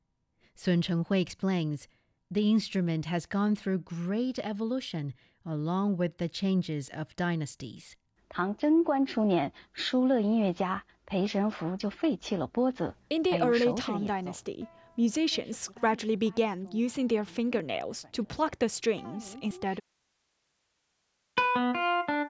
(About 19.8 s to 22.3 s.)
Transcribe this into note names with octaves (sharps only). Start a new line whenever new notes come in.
B4
B3
F4
D4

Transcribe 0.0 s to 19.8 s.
Sun Chenghui explains the instrument has gone through great evolution along with the changes of dynasties. 唐贞观初年，疏勒音乐家裴神福就废弃了拨子。In the early Tang Dynasty, musicians gradually began using their fingernails to pluck the strings instead